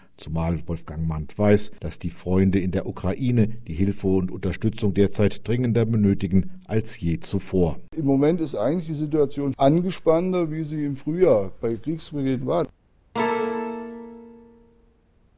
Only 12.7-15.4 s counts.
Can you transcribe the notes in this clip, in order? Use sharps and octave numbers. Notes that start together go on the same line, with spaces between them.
A#3 E4 A4